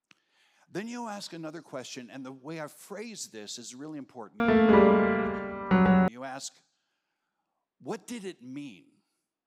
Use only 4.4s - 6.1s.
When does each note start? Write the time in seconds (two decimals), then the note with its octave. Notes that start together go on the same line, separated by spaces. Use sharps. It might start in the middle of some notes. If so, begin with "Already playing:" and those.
Already playing: A#3
4.48 A3
4.69 G#3
4.73 G3
5.71 F#3
5.86 F#3